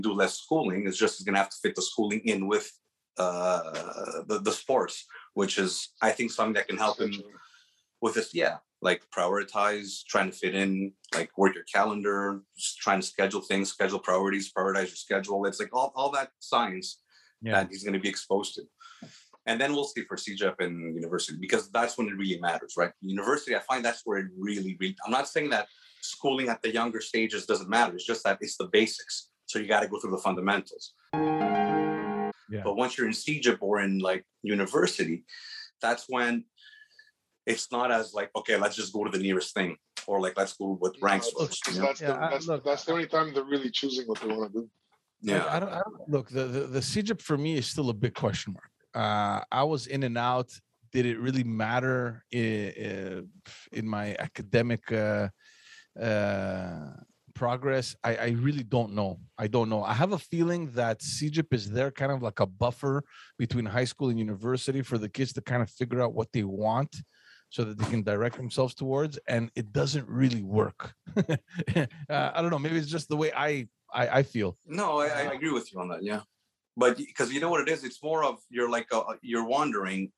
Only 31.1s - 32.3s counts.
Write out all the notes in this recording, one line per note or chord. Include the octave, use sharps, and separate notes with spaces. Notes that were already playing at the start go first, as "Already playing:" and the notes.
D#3 G#5
G5
G#3 F5
G5
D#3
G#3